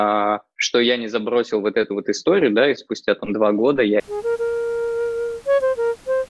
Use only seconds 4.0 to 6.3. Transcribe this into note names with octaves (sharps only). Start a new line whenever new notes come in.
G#4
A#4
A#4
C#5
C5
A#4
C5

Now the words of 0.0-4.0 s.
что я не забросил вот эту вот историю, да, и спустя там два года я